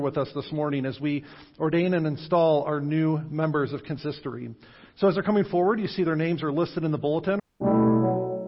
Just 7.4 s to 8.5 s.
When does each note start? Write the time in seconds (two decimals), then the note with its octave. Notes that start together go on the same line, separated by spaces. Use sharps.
7.61 B2 G3 A3 E4
8.00 F#3